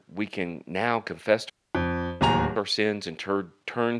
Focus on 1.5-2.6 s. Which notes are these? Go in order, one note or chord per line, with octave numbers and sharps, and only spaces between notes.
F2
D1 D#2 G#5 A#5 F7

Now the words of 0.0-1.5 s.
we can now confess